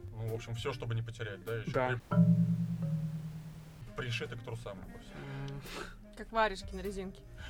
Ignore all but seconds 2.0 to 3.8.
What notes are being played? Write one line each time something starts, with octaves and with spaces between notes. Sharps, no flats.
A#2 E3 F3
D#3